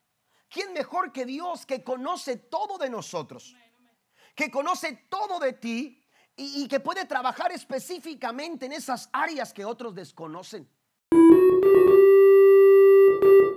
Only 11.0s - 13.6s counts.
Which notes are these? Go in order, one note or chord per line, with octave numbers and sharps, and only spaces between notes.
E4
F#4
G4
F#4
G4
G4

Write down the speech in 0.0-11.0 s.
¿Quién mejor que Dios que conoce todo de nosotros? Que conoce todo de ti y, que puede trabajar específicamente en esas áreas que otros desconocen.